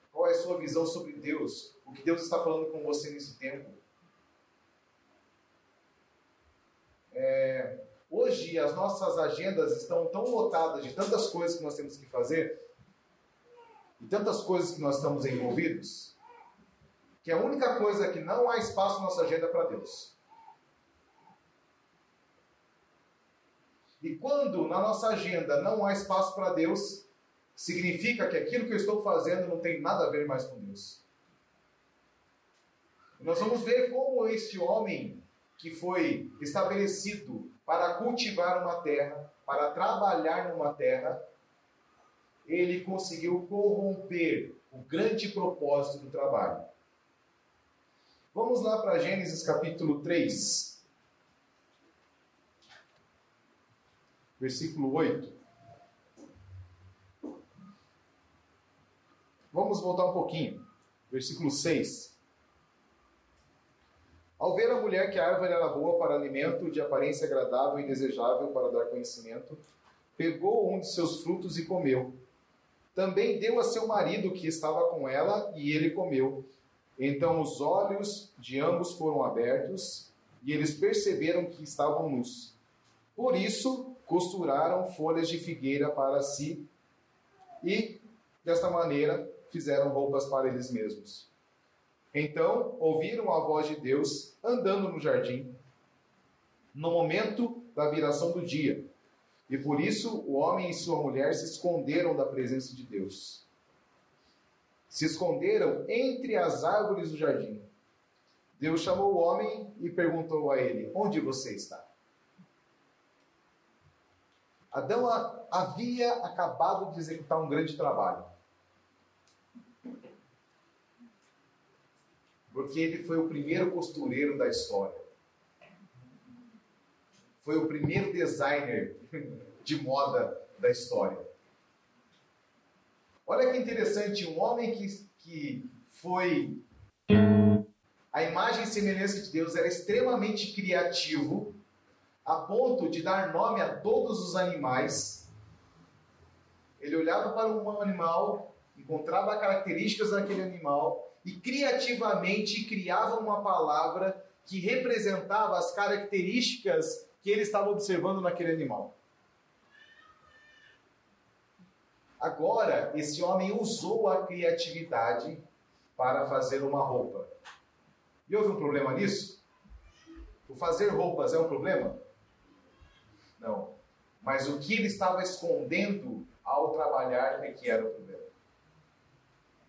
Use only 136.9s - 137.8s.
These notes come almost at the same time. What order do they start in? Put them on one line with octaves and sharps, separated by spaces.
G#3 G#2 A3